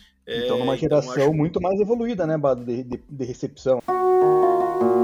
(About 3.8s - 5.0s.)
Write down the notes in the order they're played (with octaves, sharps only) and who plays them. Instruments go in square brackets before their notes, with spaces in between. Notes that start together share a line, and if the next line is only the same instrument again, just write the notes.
[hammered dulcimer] F#4
D#3
F4
F#4
A#2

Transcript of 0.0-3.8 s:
É, então, numa então, geração então, muito mais evoluída, né, Bado, de, de, de, recepção,